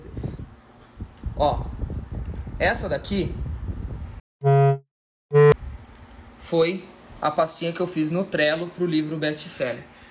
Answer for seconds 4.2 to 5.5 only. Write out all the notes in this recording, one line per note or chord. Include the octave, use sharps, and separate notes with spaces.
C#3
D3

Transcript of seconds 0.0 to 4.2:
Deus. Ó, essa daqui